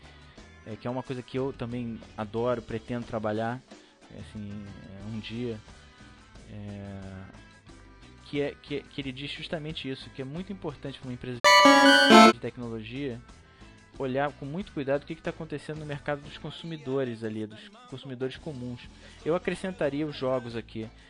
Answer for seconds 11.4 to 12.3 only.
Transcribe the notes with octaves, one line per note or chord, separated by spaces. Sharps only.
D5 B5 C#7
C#4
F#6 G6
A3 F4 A4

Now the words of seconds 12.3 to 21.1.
de tecnologia olhar com muito cuidado o que está acontecendo no mercado dos consumidores ali, dos consumidores comuns. Eu acrescentaria os jogos aqui,